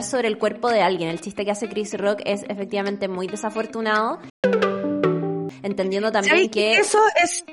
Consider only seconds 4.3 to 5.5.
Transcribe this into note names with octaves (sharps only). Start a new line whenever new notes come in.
G3 B4
A4
G4 B4 D5
D4
E3 F#4 A4
G4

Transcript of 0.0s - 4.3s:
sobre el cuerpo de alguien. El chiste que hace Chris Rock es efectivamente muy desafortunado,